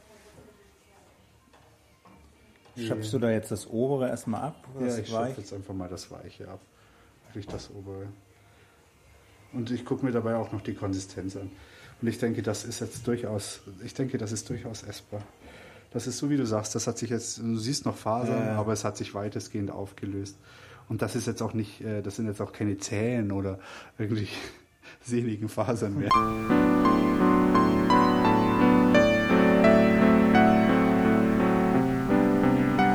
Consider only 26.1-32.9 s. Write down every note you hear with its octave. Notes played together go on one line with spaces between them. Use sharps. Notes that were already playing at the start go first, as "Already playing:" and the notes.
C6
A2 D6
F#3 B3 D4
A2 C6
F#3 B3 D4
A2 C6
F#3 B3 D4 B5
A2 A5
F#3 B3 D4
A2 D5
F#3 A3 C4
A2 E5
F#3 A3 C4
A2 F#5
F#3 A3 C4
A2
F#3 A3 C4
C3
G3 B3 D4
C3
G3 F#5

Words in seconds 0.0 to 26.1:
Schöpfst du da jetzt das obere erstmal ab? Ja, ich schöpfe jetzt einfach mal das Weiche ab. Wirklich das obere. Und ich gucke mir dabei auch noch die Konsistenz an. Und ich denke, das ist jetzt durchaus, ich denke, das ist durchaus essbar. Das ist so, wie du sagst, das hat sich jetzt, du siehst noch Fasern, Ja. aber es hat sich weitestgehend aufgelöst. Und das ist jetzt auch nicht, äh, das sind jetzt auch keine Zähnen oder irgendwie sehnigen Fasern mehr.